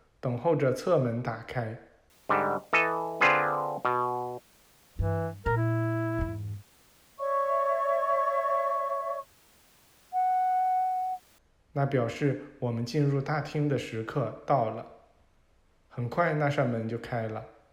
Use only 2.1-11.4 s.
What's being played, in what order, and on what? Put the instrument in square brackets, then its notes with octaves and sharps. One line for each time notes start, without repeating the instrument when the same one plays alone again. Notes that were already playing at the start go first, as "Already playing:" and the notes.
[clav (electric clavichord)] G#2 D3 G3
E3 A4 D#5
D3 C4 D4 F4 G#4 B4
B2
[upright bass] G2 [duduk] E3
[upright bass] A#2 [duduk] A#4
[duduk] E4
[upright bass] E2 G#2
[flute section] C#5 D5 E5 C#6
[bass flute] F#5